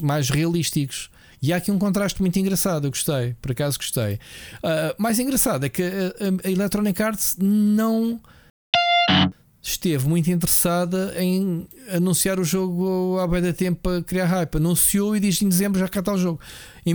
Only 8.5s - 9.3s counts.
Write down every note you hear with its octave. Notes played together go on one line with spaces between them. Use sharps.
F5
F#2 D3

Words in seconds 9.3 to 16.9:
esteve muito interessada em anunciar o jogo bem da tempo para criar hype. Anunciou e diz em dezembro já cá está o jogo. Em